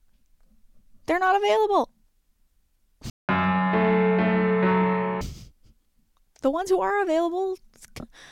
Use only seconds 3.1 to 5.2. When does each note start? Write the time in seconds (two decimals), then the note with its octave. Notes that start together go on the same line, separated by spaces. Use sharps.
3.29 F#2
3.73 A3
4.19 A3
4.63 F#3